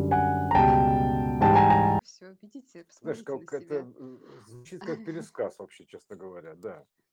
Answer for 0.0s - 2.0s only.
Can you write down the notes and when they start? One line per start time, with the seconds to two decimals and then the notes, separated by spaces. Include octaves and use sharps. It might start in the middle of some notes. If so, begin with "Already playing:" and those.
Already playing: F#2 D3 G3
0.11 F#5 G#5
0.51 A#5
0.55 C#2 B2 G3 G5 A5
1.41 G#2 E3 G3 G5 A5
1.55 G#5 A#5
1.70 G#5 A#5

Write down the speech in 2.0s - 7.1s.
все, видите, Знаешь, посмотрите на как это э, звучит как пересказ вообще, честно говоря, да.